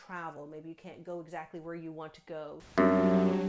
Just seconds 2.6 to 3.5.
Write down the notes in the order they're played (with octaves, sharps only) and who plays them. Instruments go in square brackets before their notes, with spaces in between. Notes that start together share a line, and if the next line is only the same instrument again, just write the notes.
[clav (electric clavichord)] F#2 [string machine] F#3 [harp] G3 C4 D4 [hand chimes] E5